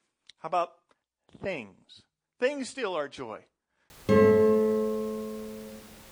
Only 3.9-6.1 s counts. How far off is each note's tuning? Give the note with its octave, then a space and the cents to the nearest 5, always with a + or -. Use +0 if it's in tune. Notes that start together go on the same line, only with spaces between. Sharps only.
A3 -20 C5 +45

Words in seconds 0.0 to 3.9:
How about things? Things steal our joy.